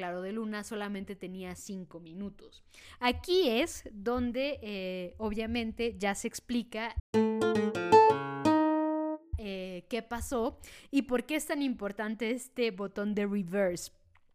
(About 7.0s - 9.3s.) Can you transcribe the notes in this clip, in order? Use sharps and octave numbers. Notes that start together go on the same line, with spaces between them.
A3
F4
G#3
F3
A4
C#3
D#4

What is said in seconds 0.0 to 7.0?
Claro de Luna, solamente tenía 5 minutos. Aquí es donde, obviamente, ya se explica